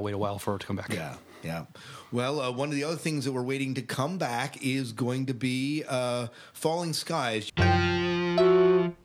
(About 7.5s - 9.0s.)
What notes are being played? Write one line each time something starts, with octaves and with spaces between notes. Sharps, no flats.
C2 F#2 F3 G5
F#4 E5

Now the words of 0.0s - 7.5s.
wait a while for it to come back. Yeah, yeah. Well, uh, one of the other things that we're waiting to come back is going to be uh, Falling Skies.